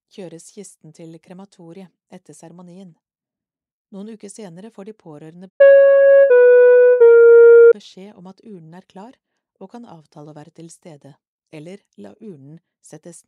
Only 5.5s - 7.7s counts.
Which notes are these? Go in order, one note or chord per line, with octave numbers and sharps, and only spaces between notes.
C#5
B4
A#4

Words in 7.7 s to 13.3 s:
beskjed om at urnen er klar og kan avtale å være til stede, eller la urnen settes